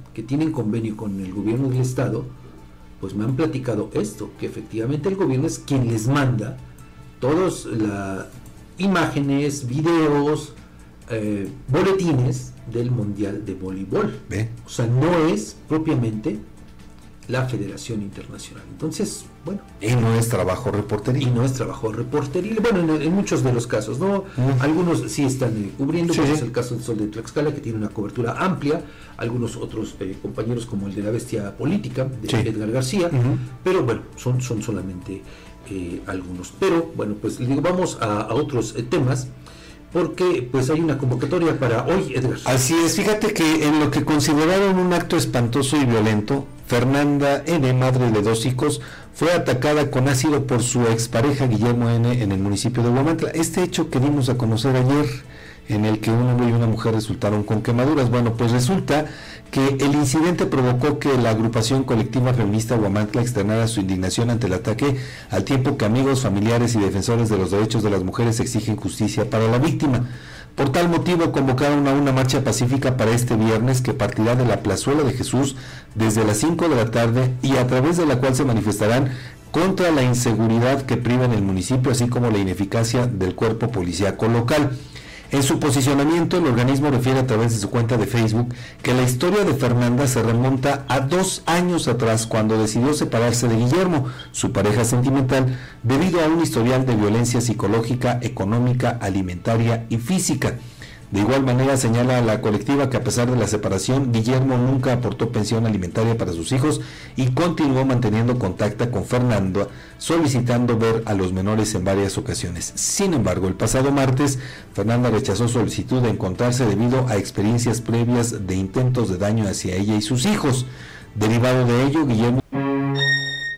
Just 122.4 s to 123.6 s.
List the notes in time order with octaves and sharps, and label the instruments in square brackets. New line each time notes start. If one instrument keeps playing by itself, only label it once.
[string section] C#3
A#6